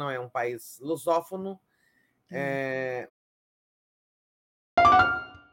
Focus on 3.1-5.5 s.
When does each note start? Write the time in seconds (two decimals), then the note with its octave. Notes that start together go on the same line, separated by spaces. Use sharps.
4.77 F5
4.85 D6
4.92 F#5
4.99 F6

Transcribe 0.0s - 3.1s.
não é um país lusófono, é,